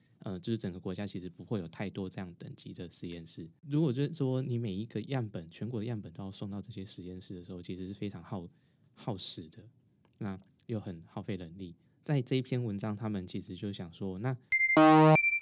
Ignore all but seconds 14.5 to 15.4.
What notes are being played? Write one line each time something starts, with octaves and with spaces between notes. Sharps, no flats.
C7
D#3
D7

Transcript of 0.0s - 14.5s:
呃，就是整个国家其实不会有太多这样等级的实验室。如果就是说你每一个样本，全国的样本都要送到这些实验室的时候，其实是非常耗耗时的，那又很耗费人力。在这一篇文章，他们其实就想说，那